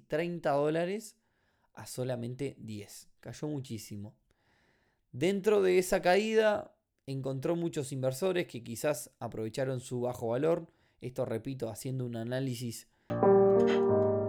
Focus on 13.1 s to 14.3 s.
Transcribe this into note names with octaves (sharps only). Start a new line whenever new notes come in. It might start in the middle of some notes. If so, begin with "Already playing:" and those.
Already playing: A#1
G3
A#3
G#2